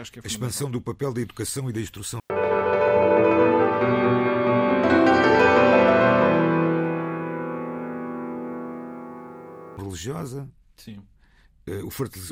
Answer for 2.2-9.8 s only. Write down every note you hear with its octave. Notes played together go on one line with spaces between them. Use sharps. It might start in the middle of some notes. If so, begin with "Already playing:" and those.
G3 A4
B4
A4
G3 B4
A4
B4
G3 A4
B4
A4
A2 B4
A4
B4
A2 A4
B4
A4
B3 B4
A4
G3 G4
B2
B2
G3
B2
C4
E4
C4 F#4
G4
G3
A4
G3 B4
B2 C5
E5
G3
E5
B2 C5
D5
E3 B4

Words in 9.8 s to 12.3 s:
religiosa, Sim, eh, o fortale-